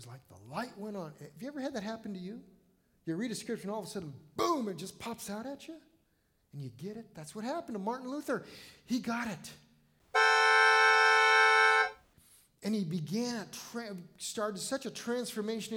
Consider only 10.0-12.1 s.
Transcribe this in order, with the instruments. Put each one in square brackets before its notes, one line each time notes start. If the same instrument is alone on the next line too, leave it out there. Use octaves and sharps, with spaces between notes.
[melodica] A4 C5 F#5 G5